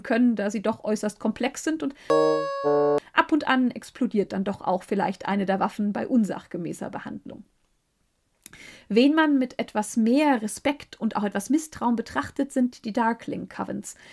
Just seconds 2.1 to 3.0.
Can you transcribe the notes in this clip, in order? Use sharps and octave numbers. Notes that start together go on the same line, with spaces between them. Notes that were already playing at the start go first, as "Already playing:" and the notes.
Already playing: D#3 C#5
D3